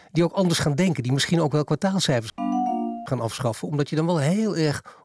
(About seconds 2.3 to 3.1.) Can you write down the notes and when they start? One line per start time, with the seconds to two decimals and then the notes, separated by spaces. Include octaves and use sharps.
2.38 G3 B3 D4 F5
2.52 F#5
2.66 A#3 D4 F4 F5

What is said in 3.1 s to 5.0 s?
gaan afschaffen, omdat je dan wel heel erg